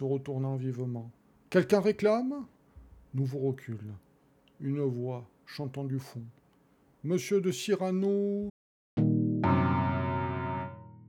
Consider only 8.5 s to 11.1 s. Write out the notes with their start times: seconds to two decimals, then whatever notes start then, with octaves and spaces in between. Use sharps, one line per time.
8.97 A#2 D#3 G3
9.44 F#2 C3